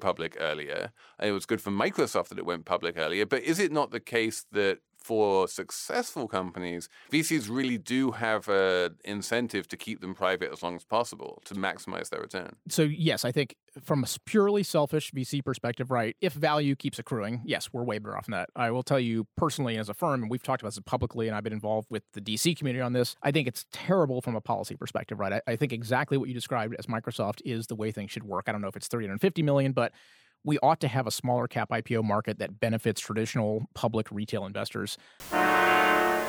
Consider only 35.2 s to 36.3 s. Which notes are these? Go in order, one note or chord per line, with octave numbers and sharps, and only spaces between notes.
A#2 F#3 A3 D#4 F4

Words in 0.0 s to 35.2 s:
public earlier. And it was good for Microsoft that it went public earlier. But is it not the case that for successful companies, VCs really do have an incentive to keep them private as long as possible to maximize their return. So, yes, I think from a purely selfish VC perspective, right, if value keeps accruing, yes, we're way better off than that. I will tell you personally as a firm, and we've talked about this publicly, and I've been involved with the DC community on this, I think it's terrible from a policy perspective, right? I, I think exactly what you described as Microsoft is the way things should work. I don't know if it's 350 million, but we ought to have a smaller cap IPO market that benefits traditional public retail investors.